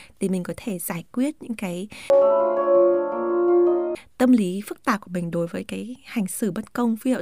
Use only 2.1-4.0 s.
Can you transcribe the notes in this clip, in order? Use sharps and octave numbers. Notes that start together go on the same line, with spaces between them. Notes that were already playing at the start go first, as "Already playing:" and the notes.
Already playing: C#4 D4 F#4
A3
B4
F4 C5
D4 C#5
F3
D4
A#3
F4
F4
D#4 D#5